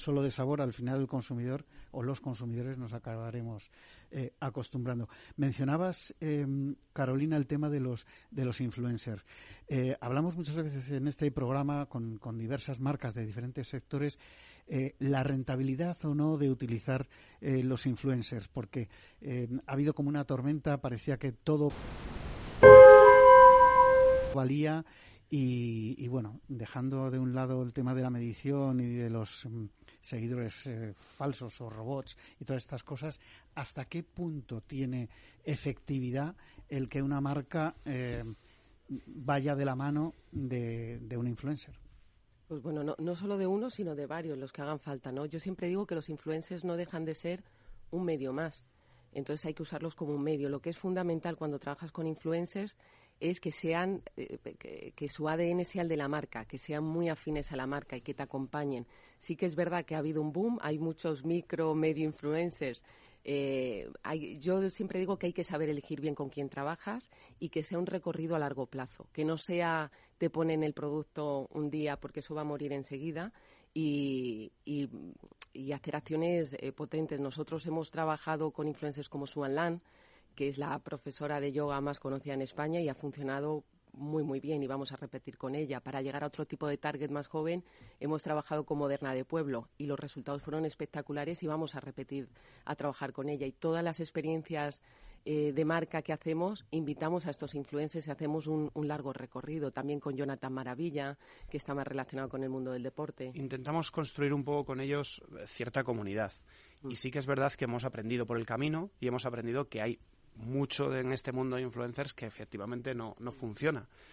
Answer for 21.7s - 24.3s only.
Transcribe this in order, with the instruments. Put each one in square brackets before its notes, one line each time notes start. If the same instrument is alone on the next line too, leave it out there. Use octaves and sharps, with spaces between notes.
[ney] G#4 [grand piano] C5
[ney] B5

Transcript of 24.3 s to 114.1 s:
valía y, bueno, dejando de un lado el tema de la medición y de los mm, seguidores eh, falsos o robots y todas estas cosas, ¿hasta qué punto tiene efectividad el que una marca eh, vaya de la mano de, un influencer? Pues bueno, no, no solo de uno, sino de varios, los que hagan falta, ¿no? Yo siempre digo que los influencers no dejan de ser un medio más. Entonces hay que usarlos como un medio. Lo que es fundamental cuando trabajas con influencers es que sean eh, que, su ADN sea el de la marca, que sean muy afines a la marca y que te acompañen. Sí que es verdad que ha habido un boom, hay muchos micro, medio influencers. Eh, yo siempre digo que hay que saber elegir bien con quién trabajas y que sea un recorrido a largo plazo, que no sea te ponen el producto un día porque eso va a morir enseguida y, hacer acciones eh, potentes. Nosotros hemos trabajado con influencers como Suan Lan, que es la profesora de yoga más conocida en España y ha funcionado muy, muy bien y vamos a repetir con ella. Para llegar a otro tipo de target más joven, hemos trabajado con Moderna de Pueblo y los resultados fueron espectaculares y vamos a repetir a trabajar con ella. Y todas las experiencias eh, de marca que hacemos, invitamos a estos influencers y hacemos un, largo recorrido. También con Jonathan Maravilla, que está más relacionado con el mundo del deporte. Intentamos construir un poco con ellos cierta comunidad. Y mm. sí que es verdad que hemos aprendido por el camino y hemos aprendido que hay mucho en este mundo de influencers que efectivamente no, no funciona.